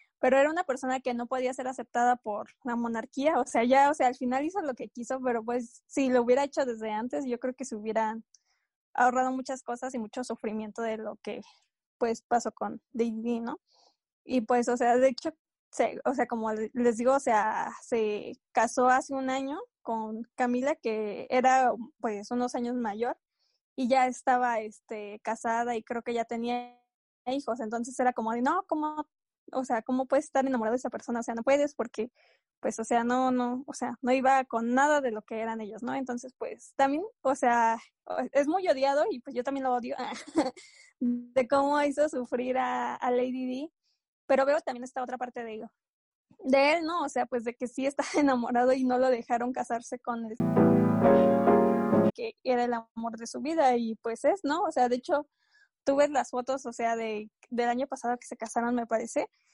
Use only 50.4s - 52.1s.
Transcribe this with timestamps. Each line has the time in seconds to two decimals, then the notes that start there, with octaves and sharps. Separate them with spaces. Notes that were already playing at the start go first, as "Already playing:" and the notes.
Already playing: A2 E3 G3 B3
50.56 A2 E3 G3 B3
51.02 G3 A#3 C#4 F4 G#4
51.47 G3 A#3 C#4 F4 G#4
51.92 A2 F3 G#3 C#4